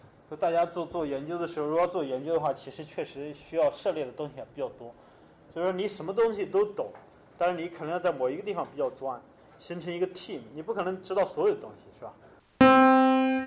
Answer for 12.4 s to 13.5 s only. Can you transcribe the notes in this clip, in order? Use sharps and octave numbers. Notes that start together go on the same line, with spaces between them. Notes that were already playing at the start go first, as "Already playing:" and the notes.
C4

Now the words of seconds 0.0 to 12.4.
就大家做做研究的时候，如果做研究的话，其实确实需要涉猎的东西还比较多。就是说你什么东西都懂，但是你可能要在某一个地方比较专，形成一个 team，你不可能知道所有东西，是吧？